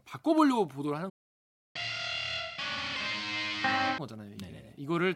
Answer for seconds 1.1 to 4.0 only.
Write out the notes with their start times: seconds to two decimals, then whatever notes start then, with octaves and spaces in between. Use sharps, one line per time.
1.77 E5 F5
2.59 C#4 D4
2.96 D#4 C5
3.64 C4 C#4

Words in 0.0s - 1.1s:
바꿔보려고 보도를 하는